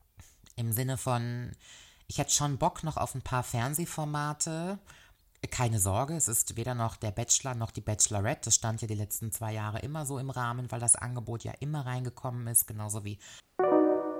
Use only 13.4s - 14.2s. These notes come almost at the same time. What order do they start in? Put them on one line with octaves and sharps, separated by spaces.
F#4 D5 B4 D#4